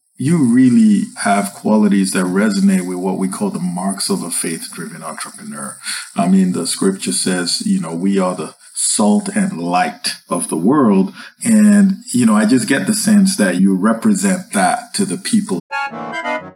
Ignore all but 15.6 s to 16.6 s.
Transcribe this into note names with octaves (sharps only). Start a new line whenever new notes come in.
C#5 G#5 A5 F6
A2 D3 E3 A3 A#3
E4 F5 B5 G6
B3 D4 D#5 F5 B5
F#2 D#3 F#3